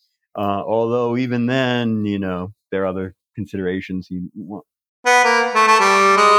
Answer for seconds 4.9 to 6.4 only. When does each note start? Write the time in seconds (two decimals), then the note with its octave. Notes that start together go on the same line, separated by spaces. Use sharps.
5.06 B3
5.24 A#3
5.55 A3
5.67 A3
5.80 G3
6.17 G#3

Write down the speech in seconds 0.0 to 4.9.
Uh, although even then, you know, there are other considerations you want,